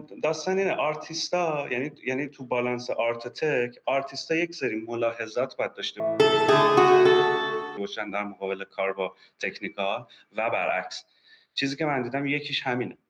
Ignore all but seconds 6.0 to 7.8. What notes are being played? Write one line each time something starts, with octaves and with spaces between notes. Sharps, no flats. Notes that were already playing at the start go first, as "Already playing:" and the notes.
Already playing: A2 E3 A3
A4
D3 A3 G#4
F#4
A4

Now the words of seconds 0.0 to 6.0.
داستان اینه. آرتیستا یعنی یعنی تو balance art و tech artist ا یک سری ملاحظات باید داشته